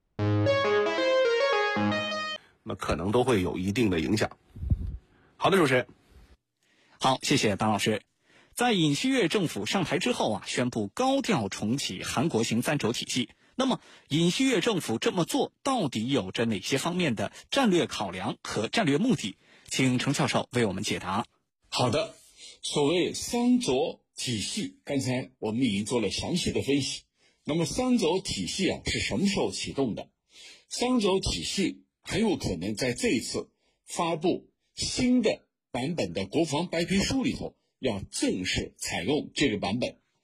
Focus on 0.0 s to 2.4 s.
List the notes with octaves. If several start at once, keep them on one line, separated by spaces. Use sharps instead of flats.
G#2
C#5
G#3
E4
C5
A#4
C#5
G#4
G#2
D#5
D#5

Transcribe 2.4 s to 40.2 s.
那可能都会有一定的影响。好的，主持人，好，谢谢党老师。在尹锡悦政府上台之后啊，宣布高调重启韩国型三轴体系。那么，尹锡悦政府这么做到底有着哪些方面的战略考量和战略目的？请程教授为我们解答。好的，所谓三轴体系，刚才我们已经做了详细的分析。那么，三轴体系啊是什么时候启动的？三轴体系很有可能在这一次发布新的版本的国防白皮书里头要正式采用这个版本。